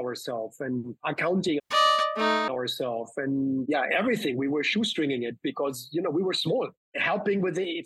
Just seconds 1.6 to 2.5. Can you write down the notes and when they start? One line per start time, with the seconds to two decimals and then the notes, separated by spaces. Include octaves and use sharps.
1.71 D5 D#5
2.16 A3 D#4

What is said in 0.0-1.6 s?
ourselves and accounting